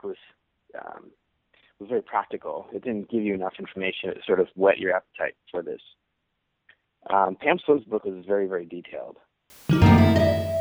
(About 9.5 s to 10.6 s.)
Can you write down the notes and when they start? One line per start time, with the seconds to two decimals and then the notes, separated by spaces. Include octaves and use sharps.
9.69 D3 F3 D#4
9.82 F#2 C3 D#3 A3 A#3
9.98 E4
10.16 D#5 E5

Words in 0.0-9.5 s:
was um, was very practical. It didn't give you enough information to sort of whet your appetite for this. Um, Pam Slim's book was very, very detailed